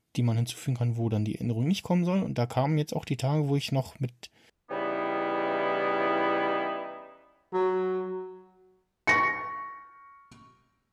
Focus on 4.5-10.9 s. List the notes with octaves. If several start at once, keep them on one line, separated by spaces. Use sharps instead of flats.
C#3 E3 G3 B3 D#4 E4
F#3
C#6 A#6 C#7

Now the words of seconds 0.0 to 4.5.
die man hinzufügen kann, wo dann die Änderung nicht kommen soll. Und da kamen jetzt auch die Tage, wo ich noch mit,